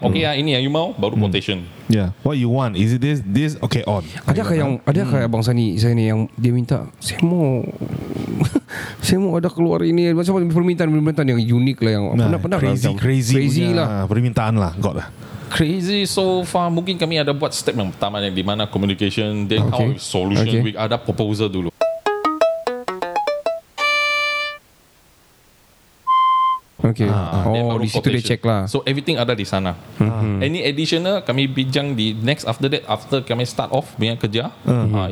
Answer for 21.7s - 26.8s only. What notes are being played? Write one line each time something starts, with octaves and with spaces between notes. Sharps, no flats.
E5
G#4
D#4
E5
B3
F#3
F3
G#5
D5
E5
D5
C6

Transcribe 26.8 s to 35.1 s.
Okay. Ah, then Oh, baru di situ dia check lah. So everything ada di sana. Any additional kami bincang di next after that after kami start off punya kerja ah,